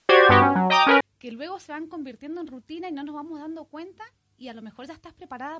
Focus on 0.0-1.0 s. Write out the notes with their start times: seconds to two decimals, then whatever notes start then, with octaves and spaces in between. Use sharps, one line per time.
0.09 F#4 G4 C5 D5 G#6
0.29 G2 B3 F#4 G4
0.42 C#4
0.55 F#3
0.70 D#5 G5 A#5 D6 D#6
0.87 C#4 A#4 B4